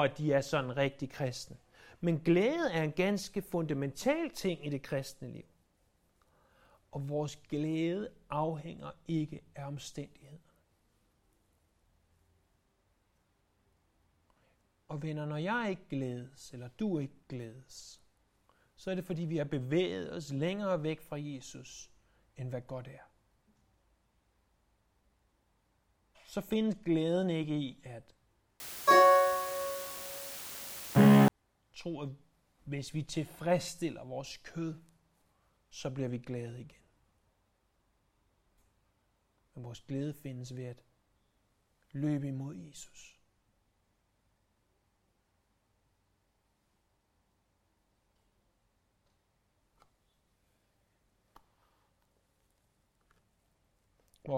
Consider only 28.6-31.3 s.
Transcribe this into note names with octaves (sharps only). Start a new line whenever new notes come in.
F#4 C#5
C#3 G#3